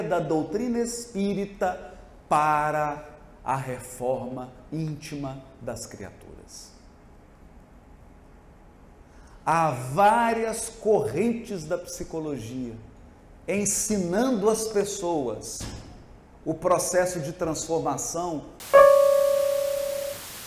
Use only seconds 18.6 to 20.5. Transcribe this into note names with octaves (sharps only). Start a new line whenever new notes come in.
C#5 D5